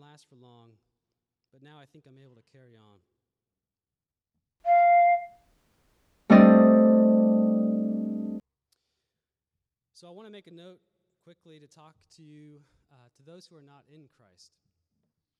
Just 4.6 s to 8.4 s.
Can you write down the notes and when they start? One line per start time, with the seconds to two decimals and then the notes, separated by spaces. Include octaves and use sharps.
4.66 F5
6.30 G3 A3 C4 D4 D5 D#5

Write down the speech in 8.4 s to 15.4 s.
So I want to make a note quickly to talk to you, uh, to those who are not in Christ.